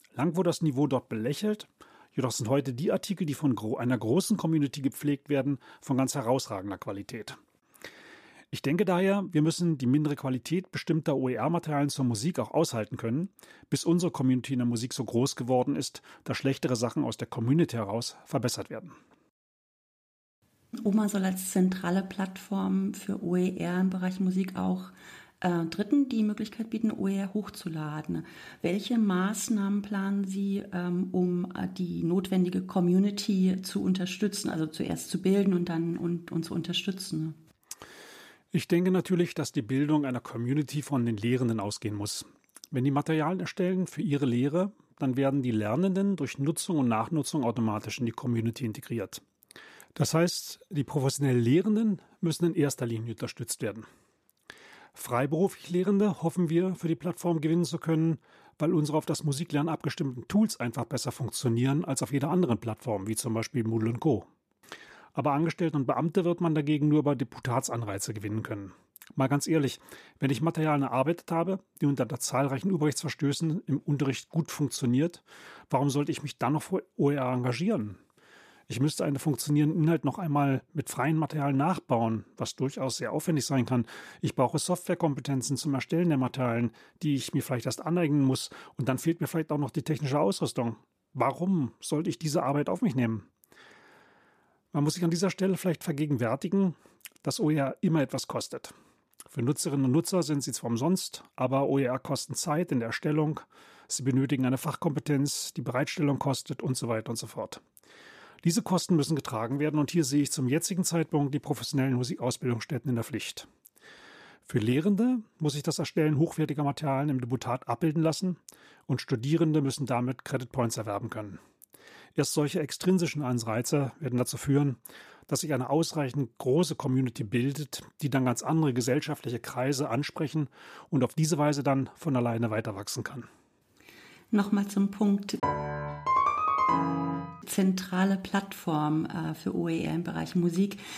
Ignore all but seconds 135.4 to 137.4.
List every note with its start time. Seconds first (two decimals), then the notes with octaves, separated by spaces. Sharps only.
135.43 D2 D3 B5
136.06 C6
136.16 C#6
136.26 D6
136.38 D#6
136.48 C#6
136.58 C6
136.68 F#2 C#3 E3 B5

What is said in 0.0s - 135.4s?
Lang wurde das Niveau dort belächelt, jedoch sind heute die Artikel, die von einer großen Community gepflegt werden, von ganz herausragender Qualität. Ich denke daher, wir müssen die mindere Qualität bestimmter OER-Materialien zur Musik auch aushalten können, bis unsere Community in der Musik so groß geworden ist, dass schlechtere Sachen aus der Community heraus verbessert werden. OMA soll als zentrale Plattform für OER im Bereich Musik auch äh, Dritten die Möglichkeit bieten, OER hochzuladen. Welche Maßnahmen planen Sie, ähm, um äh, die notwendige Community zu unterstützen, also zuerst zu bilden und dann und, und zu unterstützen? Ich denke natürlich, dass die Bildung einer Community von den Lehrenden ausgehen muss. Wenn die Materialien erstellen für ihre Lehre, dann werden die Lernenden durch Nutzung und Nachnutzung automatisch in die Community integriert. Das heißt, die professionellen Lehrenden müssen in erster Linie unterstützt werden. Freiberuflich Lehrende hoffen wir für die Plattform gewinnen zu können, weil unsere auf das Musiklernen abgestimmten Tools einfach besser funktionieren als auf jeder anderen Plattform, wie zum Beispiel Moodle Co. Aber Angestellte und Beamte wird man dagegen nur über Deputatsanreize gewinnen können. Mal ganz ehrlich, wenn ich Materialien erarbeitet habe, die unter zahlreichen Urheberrechtsverstößen im Unterricht gut funktioniert, warum sollte ich mich dann noch für OER engagieren? Ich müsste einen funktionierenden Inhalt noch einmal mit freien Materialien nachbauen, was durchaus sehr aufwendig sein kann. Ich brauche Softwarekompetenzen zum Erstellen der Materialien, die ich mir vielleicht erst aneignen muss. Und dann fehlt mir vielleicht auch noch die technische Ausrüstung. Warum sollte ich diese Arbeit auf mich nehmen? Man muss sich an dieser Stelle vielleicht vergegenwärtigen, dass OER immer etwas kostet. Für Nutzerinnen und Nutzer sind sie zwar umsonst, aber OER kosten Zeit in der Erstellung, sie benötigen eine Fachkompetenz, die Bereitstellung kostet und so weiter und so fort. Diese Kosten müssen getragen werden und hier sehe ich zum jetzigen Zeitpunkt die professionellen Musikausbildungsstätten in der Pflicht. Für Lehrende muss ich das Erstellen hochwertiger Materialien im Deputat abbilden lassen und Studierende müssen damit Credit Points erwerben können. Erst solche extrinsischen Anreize werden dazu führen, dass sich eine ausreichend große Community bildet, die dann ganz andere gesellschaftliche Kreise ansprechen und auf diese Weise dann von alleine weiter wachsen kann. Nochmal zum Punkt